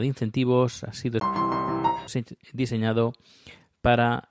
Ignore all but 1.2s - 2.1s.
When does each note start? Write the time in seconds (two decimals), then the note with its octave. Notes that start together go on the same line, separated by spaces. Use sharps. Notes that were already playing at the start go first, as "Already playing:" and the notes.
1.21 C2 C6
1.36 C3 E3 C6
1.52 C2 C6
1.68 C3 E3
1.84 A#5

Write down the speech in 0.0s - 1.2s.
de incentivos ha sido